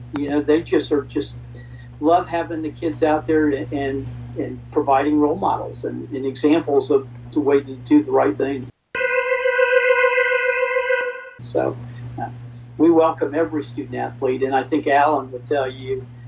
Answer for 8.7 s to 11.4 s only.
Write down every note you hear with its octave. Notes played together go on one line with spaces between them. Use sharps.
B4 C5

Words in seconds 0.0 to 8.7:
you know, they just are just love having the kids out there and and providing role models and, and, examples of the way to do the right thing.